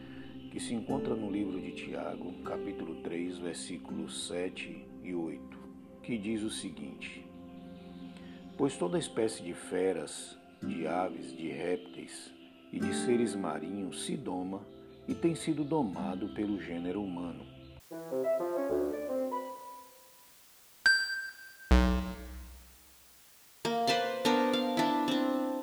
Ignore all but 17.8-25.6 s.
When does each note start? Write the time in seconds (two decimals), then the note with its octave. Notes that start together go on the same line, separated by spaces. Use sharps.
17.91 E3
18.11 C3
18.24 E5
18.40 F3
18.57 C#4
18.70 D2
18.93 D5
19.09 C4
19.32 B5
20.86 G6
21.71 B1
23.65 A#3
23.87 B4 C5 D5 C6
24.25 B3 D4 A#4 C5
24.53 F5
24.77 D4 E4
25.08 C4 D4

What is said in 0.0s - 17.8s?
que se encontra no livro de Tiago, capítulo 3, versículos 7 e 8, que diz o seguinte: Pois toda espécie de feras, de aves, de répteis e de seres marinhos se doma e tem sido domado pelo gênero humano.